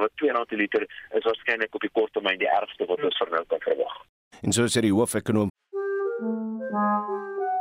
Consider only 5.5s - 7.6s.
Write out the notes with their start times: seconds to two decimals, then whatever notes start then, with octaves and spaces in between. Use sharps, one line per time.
5.72 G4
6.04 A#4
6.20 A3
6.58 C5
6.70 G#3
7.07 G4
7.39 F#5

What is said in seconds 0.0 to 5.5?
wat 2 rand per liter is waarskynlik op die kort termyn die ergste wat ons vir nou kan verwag. En so sê die hoofekonoom